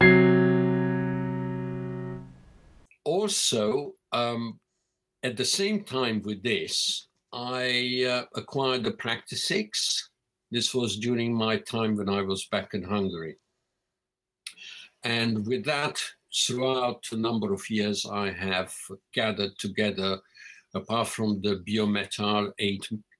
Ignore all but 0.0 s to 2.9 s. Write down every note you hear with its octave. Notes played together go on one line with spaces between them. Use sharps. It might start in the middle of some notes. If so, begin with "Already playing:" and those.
C3 F#3 G#6 C7